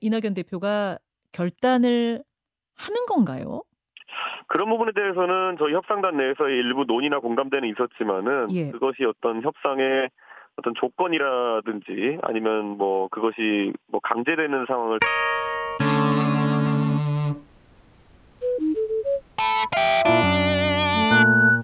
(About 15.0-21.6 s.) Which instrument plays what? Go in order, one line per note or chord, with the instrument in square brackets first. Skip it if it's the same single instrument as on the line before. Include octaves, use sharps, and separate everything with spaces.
[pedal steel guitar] A#4 C#5 D#5
[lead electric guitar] D3 [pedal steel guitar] A3 C#4
[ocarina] B4
D#4
A4
A4
C#5
[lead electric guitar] A3 A4 [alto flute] B5
[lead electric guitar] F4 G4 [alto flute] E5
[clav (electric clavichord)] A#2 E4 F4 [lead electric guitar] D4
[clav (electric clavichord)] F#2 [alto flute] C#4
[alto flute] A3
[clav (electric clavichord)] A#2 [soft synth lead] F#6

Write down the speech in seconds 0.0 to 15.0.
이낙연 대표가 결단을 하는 건가요? 그런 부분에 대해서는 저희 협상단 내에서의 일부 논의나 공감대는 있었지만은 예. 그것이 어떤 협상의 어떤 조건이라든지 아니면 뭐 그것이 뭐 강제되는 상황을